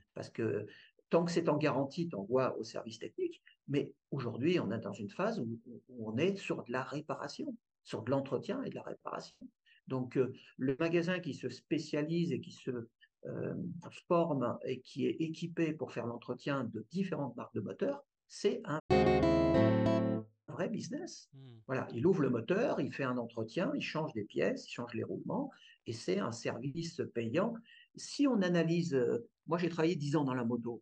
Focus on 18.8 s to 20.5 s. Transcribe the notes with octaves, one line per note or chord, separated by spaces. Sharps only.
D#2 C#3 G#3 C4 F#4
F#4
E4
A2 F#3 A3 C4
E4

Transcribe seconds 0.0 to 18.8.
parce que tant que c'est en garantie, tu envoies au service technique. Mais aujourd'hui, on est dans une phase où, on est sur de la réparation, sur de l'entretien et de la réparation. Donc, le magasin qui se spécialise et qui se forme et qui est équipé pour faire l'entretien de différentes marques de moteurs, c'est un